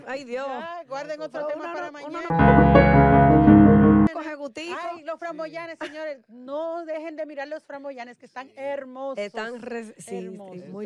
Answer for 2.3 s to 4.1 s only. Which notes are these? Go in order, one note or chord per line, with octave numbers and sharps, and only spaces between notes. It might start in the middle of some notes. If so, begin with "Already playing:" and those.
Already playing: E3
C#2
B4
E3
E3 C#5
C#3
C#2
D#3
G#2
D#3
D#3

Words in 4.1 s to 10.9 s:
no coge gustico. Ay, los framboyanes, señores, no dejen de mirar los framboyanes que están hermosos. Están re- sí, hermosos. muy